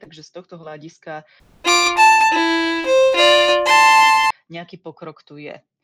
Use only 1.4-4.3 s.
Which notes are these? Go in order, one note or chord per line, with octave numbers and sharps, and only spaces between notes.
F4 D6
A5
E4
C5
F4 D5
A5 C6